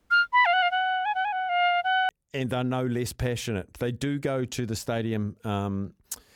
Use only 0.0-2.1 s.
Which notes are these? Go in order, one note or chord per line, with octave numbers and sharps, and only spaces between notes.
F6
B5
F5
F#5
F5
F#5
G#5
F#5
G#5
F#5
F5
F#5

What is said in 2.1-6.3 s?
and they're no less passionate. They do go to the stadium um,